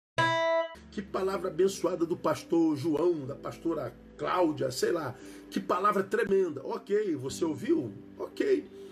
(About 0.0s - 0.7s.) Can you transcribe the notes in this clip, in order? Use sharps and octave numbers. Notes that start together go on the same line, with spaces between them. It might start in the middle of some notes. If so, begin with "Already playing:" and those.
E4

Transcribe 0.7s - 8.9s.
que palavra abençoada do pastor João, da pastora Cláudia, sei lá, que palavra tremenda. Ok, você ouviu? Ok.